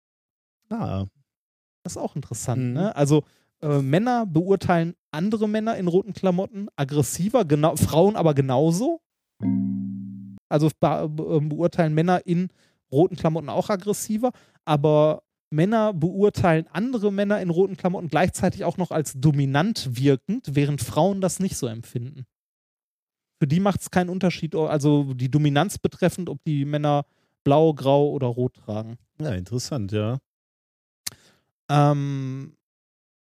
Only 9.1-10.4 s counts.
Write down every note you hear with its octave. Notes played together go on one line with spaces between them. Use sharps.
A2 G3 C4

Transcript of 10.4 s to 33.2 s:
Also be be beurteilen Männer in roten Klamotten auch aggressiver, aber Männer beurteilen andere Männer in roten Klamotten gleichzeitig auch noch als dominant wirkend, während Frauen das nicht so empfinden. Für die macht es keinen Unterschied, also die Dominanz betreffend, ob die Männer blau, grau oder rot tragen. ja, interessant, ja. Ähm,